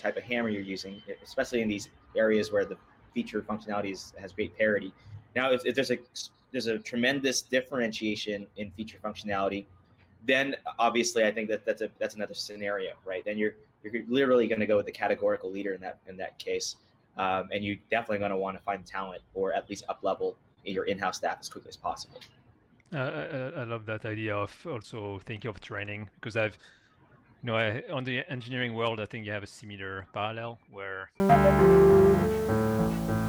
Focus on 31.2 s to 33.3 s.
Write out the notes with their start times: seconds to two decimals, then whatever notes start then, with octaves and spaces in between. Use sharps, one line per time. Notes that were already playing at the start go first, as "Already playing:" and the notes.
Already playing: G3
31.29 D2 F5
31.44 D5
31.59 F3 G4
31.89 G2
32.19 A3
32.49 A2
32.79 A1
33.08 A2